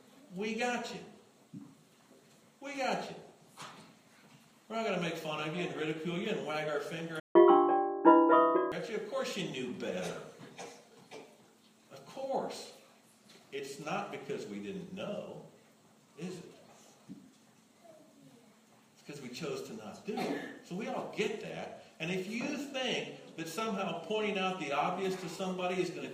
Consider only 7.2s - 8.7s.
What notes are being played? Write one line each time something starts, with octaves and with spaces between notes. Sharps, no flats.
F4 G4 D#5 F5 F#5 C#6
D4 G5 C6 C#6 E6
D5 G5
D4 E4 B4 D#5 B5
B4 D#5 E5 B5 C#6 D#6
F#4 D5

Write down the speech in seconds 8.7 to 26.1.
at you. Of course you knew better. Of course. It's not because we didn't know, is it? Because we chose to not do it. So we all get that. And if you think that somehow pointing out the obvious to somebody is going to